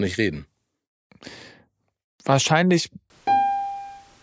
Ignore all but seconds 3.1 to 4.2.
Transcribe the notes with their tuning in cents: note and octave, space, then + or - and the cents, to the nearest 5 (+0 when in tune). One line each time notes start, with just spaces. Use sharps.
G5 +25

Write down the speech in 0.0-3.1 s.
nicht reden? Wahrscheinlich,